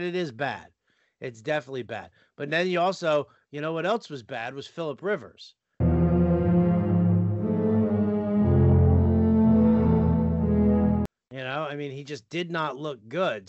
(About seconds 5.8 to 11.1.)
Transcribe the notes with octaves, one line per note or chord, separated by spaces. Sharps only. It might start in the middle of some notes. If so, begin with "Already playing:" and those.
Already playing: E2 B2 F3
G#2
G#2 A3
G#3
F2 C3
A3
E2 B2
E2 B2 G#3